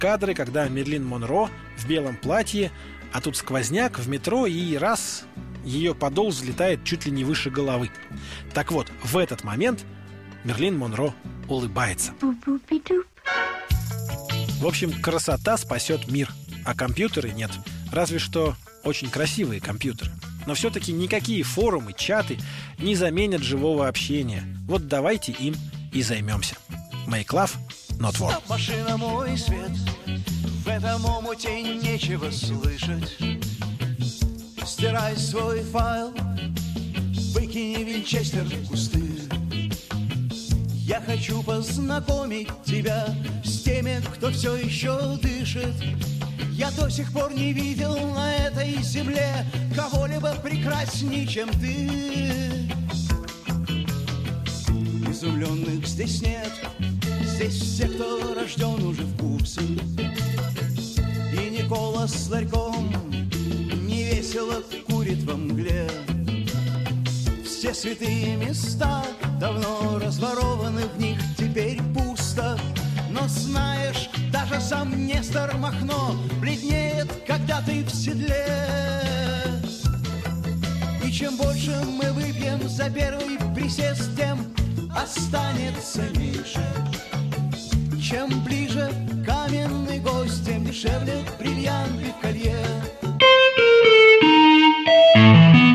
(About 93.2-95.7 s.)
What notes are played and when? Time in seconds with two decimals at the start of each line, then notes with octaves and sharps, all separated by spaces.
93.22 C5
93.58 A#4
93.85 A4
94.22 D#4
94.87 E5
95.15 A2
95.34 E3
95.54 B3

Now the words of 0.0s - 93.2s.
кадры, когда Мерлин Монро в белом платье, а тут сквозняк в метро и раз ее подол взлетает чуть ли не выше головы. Так вот, в этот момент Мерлин Монро улыбается. В общем, красота спасет мир, а компьютеры нет. Разве что очень красивые компьютеры. Но все-таки никакие форумы, чаты не заменят живого общения. Вот давайте им и займемся. Make love, not war. Машина мой свет В этом омуте нечего слышать Стирай свой файл Выкини винчестер в кусты Я хочу познакомить тебя С теми, кто все еще дышит. Я до сих пор не видел на этой земле Кого-либо прекрасней, чем ты. Изумленных здесь нет. Здесь все, кто рожден уже в курсе. И Никола с ларьком Не весело курит во мгле. Все святые места Давно разворованы в них Теперь пусто Но знаешь, даже сам Нестор Махно Бледнеет, когда ты в седле и чем больше мы выпьем за первый присест, тем останется меньше. Чем ближе каменный гость, тем дешевле бриллианты в колье.